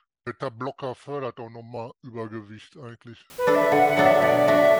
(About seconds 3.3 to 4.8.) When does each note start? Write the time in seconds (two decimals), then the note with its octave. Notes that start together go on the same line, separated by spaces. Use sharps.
3.38 B4
3.47 D4 A4
3.55 E5
3.72 D3 F#5
3.88 F#5
3.97 F#3 B3 D4 A4
4.06 E5
4.22 B2 D5
4.47 A3 D4 F#4 E5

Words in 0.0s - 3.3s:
Beta-Blocker fördert auch nochmal Übergewicht eigentlich.